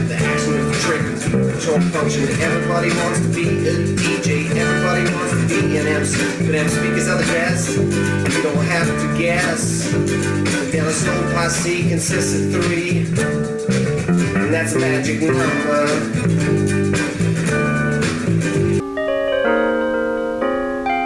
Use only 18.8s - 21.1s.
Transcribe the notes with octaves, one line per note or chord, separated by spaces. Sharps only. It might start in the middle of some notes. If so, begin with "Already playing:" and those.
Already playing: C#4 G4
D#5
C#5
C#5
C5
A#3 D#4 G#4 A#4
C5
C5
C5
A#4
C5
C4 F4 G#4 C#5
G5
F5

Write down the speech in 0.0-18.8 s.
The action is the trick, control function. Everybody wants to be a DJ, everybody wants to be an MC. But them speakers are the best, you don't have to guess. The De La Soul Posse consists of three, and that's a magic number.